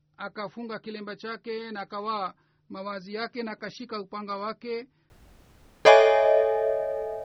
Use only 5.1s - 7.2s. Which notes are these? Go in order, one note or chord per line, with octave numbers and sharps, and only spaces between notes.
A4 C#5 D#5 E5 G#5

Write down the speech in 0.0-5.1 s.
akafunga kilemba chake na akawaa mawazi yake na akashika upanga wake.